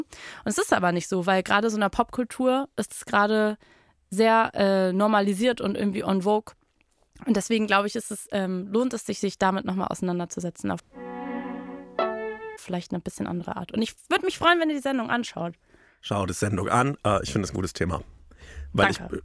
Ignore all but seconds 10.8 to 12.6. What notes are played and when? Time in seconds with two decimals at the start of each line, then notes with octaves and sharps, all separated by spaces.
10.93 F#3 B3 C#4
11.99 A3 F#4 A4 E5